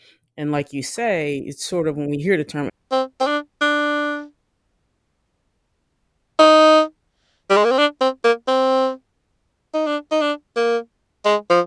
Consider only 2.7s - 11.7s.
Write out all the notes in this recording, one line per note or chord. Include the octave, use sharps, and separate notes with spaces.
C4
C4
D4
D4
D#4
G3
G#3
A#3
C4
D4
C4
A#3
C4
D#4
D4
D#4
D4
A#3
G#3
F3